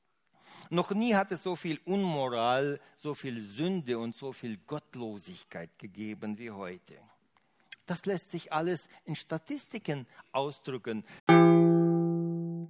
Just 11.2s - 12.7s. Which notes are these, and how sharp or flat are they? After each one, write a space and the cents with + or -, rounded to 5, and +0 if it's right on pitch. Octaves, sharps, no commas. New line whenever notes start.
E3 +40 G4 +30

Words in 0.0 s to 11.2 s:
Noch nie hat es so viel Unmoral, so viel Sünde und so viel Gottlosigkeit gegeben wie heute. Das lässt sich alles in Statistiken ausdrücken.